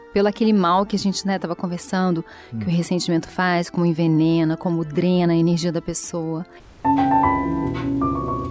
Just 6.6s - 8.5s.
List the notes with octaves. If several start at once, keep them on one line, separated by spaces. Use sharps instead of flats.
C#3 A5
G5
C#3
A5
C#2 B5
E3
B2
C#4
C#2 D6
C#6
B2
C#6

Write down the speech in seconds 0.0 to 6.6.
Pelo aquele mal que a gente estava né, conversando, hum. que o ressentimento faz, como envenena, como drena a energia da pessoa.